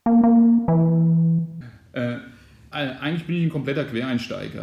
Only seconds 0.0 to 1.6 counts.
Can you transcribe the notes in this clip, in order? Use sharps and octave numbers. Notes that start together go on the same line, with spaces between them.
A#3
A#3
E3